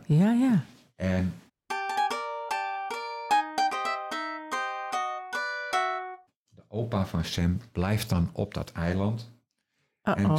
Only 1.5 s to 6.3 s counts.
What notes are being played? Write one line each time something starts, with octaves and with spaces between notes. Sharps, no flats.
G4 A5
A5
G#5
A#4 D5
G4 A5
A#4 D5
D#4 G#5
G5
G4 C5 D#5
E5
D#4 E5
G4 C5 D#5
F#4 D#5
B4 D5
F#4 E5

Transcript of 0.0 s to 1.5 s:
Ja, ja. En